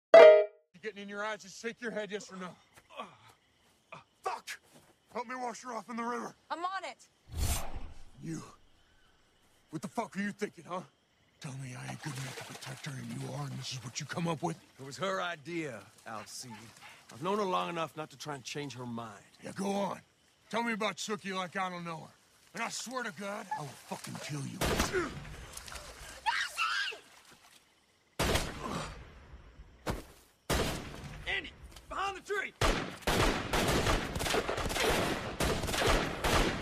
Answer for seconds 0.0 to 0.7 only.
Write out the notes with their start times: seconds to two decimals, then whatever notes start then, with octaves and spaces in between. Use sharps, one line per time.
0.14 E5
0.17 G#4
0.19 A#4
0.22 D#5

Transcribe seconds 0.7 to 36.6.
You getting in your eyes? Just shake your head, yes or no. Fuck! Help me wash her off in the river. I'm on it. You. What the fuck are you thinking, huh? Tell me I ain't good enough to protect her, and you are, and this is what you come up with? It was her idea, Alcide. I've known her long enough not to try and change her mind. Yeah, go on. Tell me about Sookie like I don't know her. And I swear to God, I will fucking kill you. Andy, behind the tree!